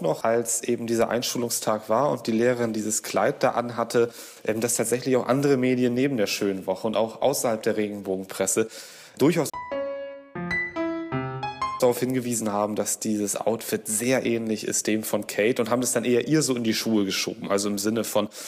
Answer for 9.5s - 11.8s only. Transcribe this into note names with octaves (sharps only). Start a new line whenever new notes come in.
B5
C#4
F3
B6
E4
C3
G#5
C6